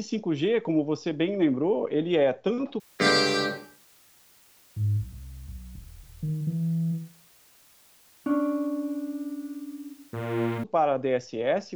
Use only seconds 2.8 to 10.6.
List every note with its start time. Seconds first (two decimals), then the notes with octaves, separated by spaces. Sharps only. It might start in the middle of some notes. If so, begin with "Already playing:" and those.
3.00 C#2 G2 D3 G#3 G4
4.76 G#2
5.00 B1
5.12 C2
5.48 B1
5.75 D#1
6.03 D#1
6.23 D#3
6.47 E3
8.26 C#4 D4
10.13 A#2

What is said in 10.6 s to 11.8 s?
para DSS,